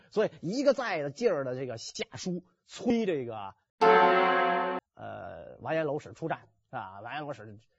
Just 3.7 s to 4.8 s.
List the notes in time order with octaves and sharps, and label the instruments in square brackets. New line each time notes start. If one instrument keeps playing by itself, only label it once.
[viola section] F#3 C4 [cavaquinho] F4 A4